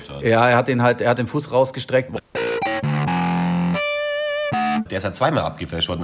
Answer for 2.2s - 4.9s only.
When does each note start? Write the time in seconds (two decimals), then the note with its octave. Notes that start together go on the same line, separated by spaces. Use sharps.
2.36 A#4 C5
2.62 C#5 G5
2.83 D2
3.07 F2 G#5
3.74 D5
4.53 A3 F#5